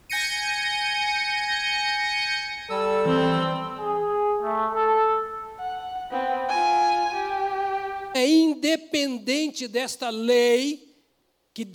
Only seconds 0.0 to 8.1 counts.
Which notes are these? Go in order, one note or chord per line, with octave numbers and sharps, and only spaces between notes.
G#5 G6 A#6 C#7 D#7
G3 A4 E6
E3 C4
G#4
A3
A4
F#5
B3 C4
F4 G#5
G4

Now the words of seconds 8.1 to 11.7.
é independente desta lei que